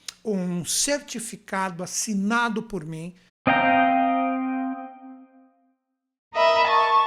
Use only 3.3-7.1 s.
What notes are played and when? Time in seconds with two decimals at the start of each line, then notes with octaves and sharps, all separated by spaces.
3.47 C4 D#5 F5 G5 A#5
6.34 A#4 D#5 E5 B5
6.68 A5 C#6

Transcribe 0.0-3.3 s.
um certificado assinado por mim